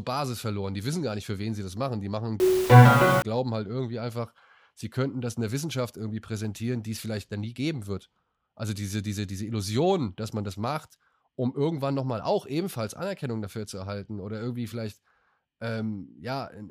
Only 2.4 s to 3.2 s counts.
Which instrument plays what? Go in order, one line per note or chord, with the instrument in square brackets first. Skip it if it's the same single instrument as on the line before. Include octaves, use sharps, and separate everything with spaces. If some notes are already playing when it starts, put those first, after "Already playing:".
Already playing: [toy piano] F#4
[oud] B2
C#3
F#3